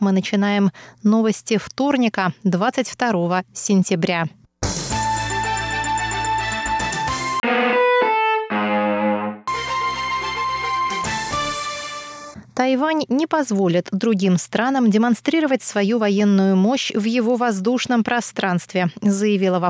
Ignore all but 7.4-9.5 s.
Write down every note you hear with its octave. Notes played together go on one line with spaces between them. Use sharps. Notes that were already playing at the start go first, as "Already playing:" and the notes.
A#3 B3
B4
A4
G#2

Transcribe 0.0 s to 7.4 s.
Мы начинаем новости вторника, 22 сентября.